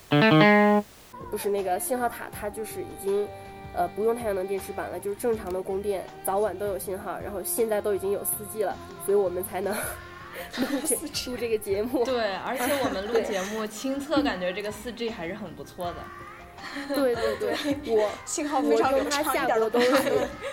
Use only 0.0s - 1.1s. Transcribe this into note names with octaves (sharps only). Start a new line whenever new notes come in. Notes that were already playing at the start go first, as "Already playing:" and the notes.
D3
A3
D#3
G#3